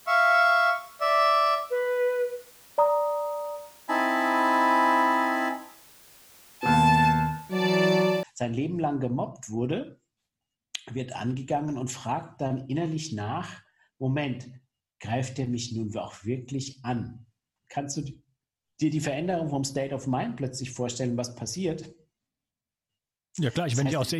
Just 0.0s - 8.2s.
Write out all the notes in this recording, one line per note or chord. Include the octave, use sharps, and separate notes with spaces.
E5 F5 C#6
D5 E5
B4
D5 A#5 D#6
C4 D#4 E4 G#5 A5 B5
D#2 B2 A5
E3 F#3 D5 A5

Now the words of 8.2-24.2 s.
sein Leben lang gemobbt wurde, wird angegangen und fragt dann innerlich nach, Moment, greift er mich nun auch wirklich an? Kannst du dir die Veränderung vom State of Mind plötzlich vorstellen, was passiert? Ja klar, ich, wenn ich aus der